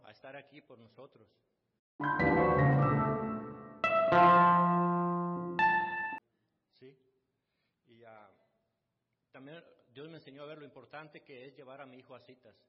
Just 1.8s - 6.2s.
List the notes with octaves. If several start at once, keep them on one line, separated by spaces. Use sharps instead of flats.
D3 B5 C6 G6
A1 D#2 F3 B4 D5 B6
F#4 B4 C5
C#2 A#2 D3 A#6
D6 E6
A3
E5
F3
A5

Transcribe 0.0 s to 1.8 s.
A estar aquí por nosotros.